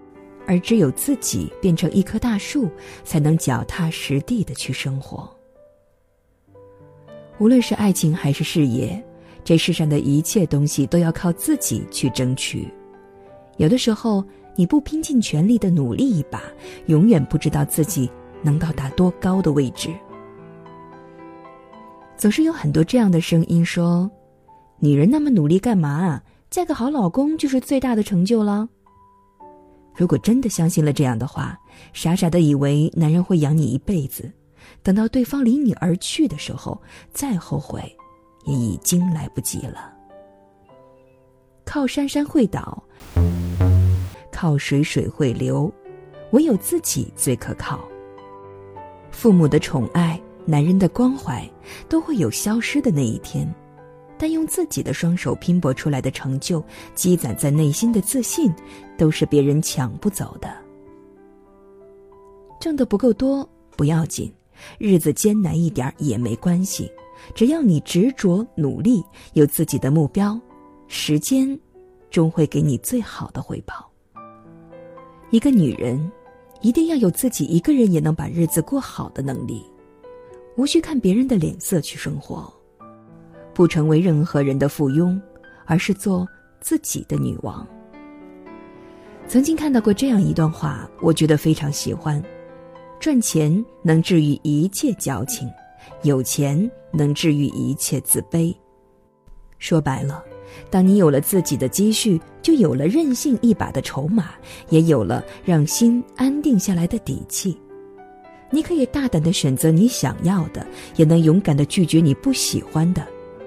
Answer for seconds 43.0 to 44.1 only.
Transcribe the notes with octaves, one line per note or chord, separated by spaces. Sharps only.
F2
F#2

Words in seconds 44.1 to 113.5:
靠水水会流，唯有自己最可靠。父母的宠爱，男人的关怀，都会有消失的那一天。但用自己的双手拼搏出来的成就，积攒在内心的自信，都是别人抢不走的。挣得不够多不要紧，日子艰难一点也没关系，只要你执着努力，有自己的目标，时间终会给你最好的回报。一个女人，一定要有自己一个人也能把日子过好的能力，无需看别人的脸色去生活。不成为任何人的附庸，而是做自己的女王。曾经看到过这样一段话，我觉得非常喜欢：赚钱能治愈一切矫情，有钱能治愈一切自卑。说白了，当你有了自己的积蓄，就有了任性一把的筹码，也有了让心安定下来的底气。你可以大胆的选择你想要的，也能勇敢的拒绝你不喜欢的。